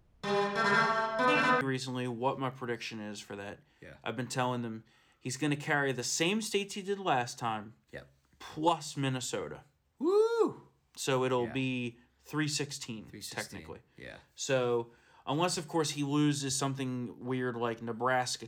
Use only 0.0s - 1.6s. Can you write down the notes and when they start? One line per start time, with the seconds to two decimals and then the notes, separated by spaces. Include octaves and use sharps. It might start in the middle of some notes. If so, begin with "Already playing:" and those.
0.23 G3
0.55 A3
0.64 G3
0.72 A3
1.19 B3
1.27 D4
1.35 A3
1.43 B3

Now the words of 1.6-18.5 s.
recently what my prediction is for that, Yeah. I've been telling them he's going to carry the same states he did last time Yep. plus Minnesota. Woo. So it'll Yeah. be 316, 316. technically. Yeah. So unless of course he loses something weird like Nebraska